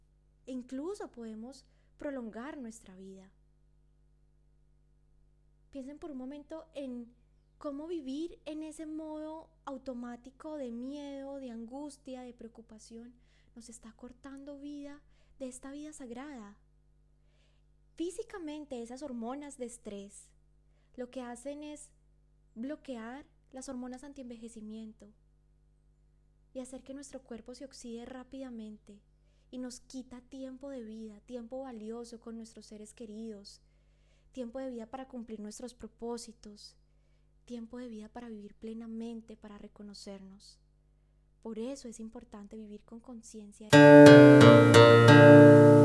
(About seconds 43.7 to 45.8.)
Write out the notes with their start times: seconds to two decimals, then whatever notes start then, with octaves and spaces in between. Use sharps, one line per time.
43.73 D3
44.06 C3
44.41 A#2
44.74 A#2
45.08 D3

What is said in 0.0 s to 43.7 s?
E incluso podemos prolongar nuestra vida. Piensen por un momento en cómo vivir en ese modo automático de miedo, de angustia, de preocupación, nos está cortando vida de esta vida sagrada. Físicamente esas hormonas de estrés lo que hacen es bloquear las hormonas antienvejecimiento y hacer que nuestro cuerpo se oxide rápidamente y nos quita tiempo de vida, tiempo valioso con nuestros seres queridos, tiempo de vida para cumplir nuestros propósitos, tiempo de vida para vivir plenamente, para reconocernos. Por eso es importante vivir con conciencia